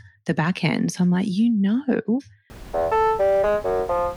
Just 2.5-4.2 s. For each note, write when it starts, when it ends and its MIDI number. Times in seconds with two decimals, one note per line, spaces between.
2.73 2.87 40
2.92 3.13 69
3.19 3.43 55
3.44 3.56 56
3.64 3.83 42
3.89 4.09 53